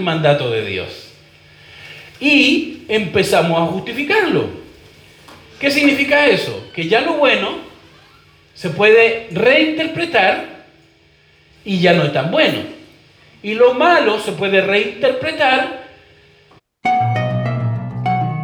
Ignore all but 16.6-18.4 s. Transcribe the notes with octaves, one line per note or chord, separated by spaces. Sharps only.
A#3 F#5
A#2
B1 D#5
B1
A#3 E5
A#2
B1
B1
F#3 F#5
D#3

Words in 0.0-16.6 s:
mandato de Dios y empezamos a justificarlo. ¿Qué significa eso? Que ya lo bueno se puede reinterpretar y ya no es tan bueno. Y lo malo se puede reinterpretar